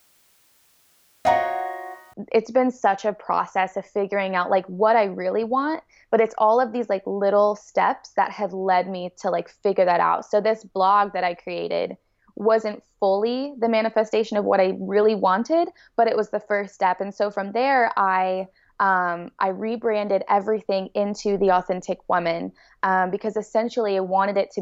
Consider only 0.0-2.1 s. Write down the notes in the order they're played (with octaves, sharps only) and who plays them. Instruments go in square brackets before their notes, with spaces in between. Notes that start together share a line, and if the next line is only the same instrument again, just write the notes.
[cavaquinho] F4 F#4 C#5 [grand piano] D#5 F#5 A#5